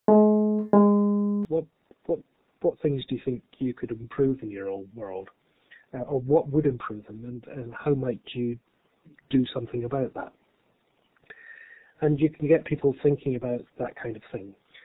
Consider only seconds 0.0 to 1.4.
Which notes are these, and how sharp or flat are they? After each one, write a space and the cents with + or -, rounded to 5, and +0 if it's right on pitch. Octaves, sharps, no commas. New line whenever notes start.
G#3 +35
G#3 -25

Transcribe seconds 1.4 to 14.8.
What what things do you think you could improve in your own world, uh, or what would improve them, and, and how might you do something about that? And you can get people thinking about that kind of thing.